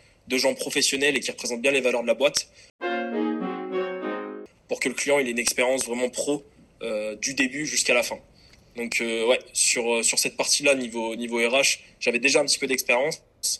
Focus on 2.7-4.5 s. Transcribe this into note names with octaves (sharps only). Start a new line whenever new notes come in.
A#3 C#4 F4 C5
A#3 D#4 G#4
F#3 C4 F#4
F#3 C4 F#4 C#5
G#3 C4 D#4 F#4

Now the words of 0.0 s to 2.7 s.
de gens professionnels et qui représentent bien les valeurs de la boîte,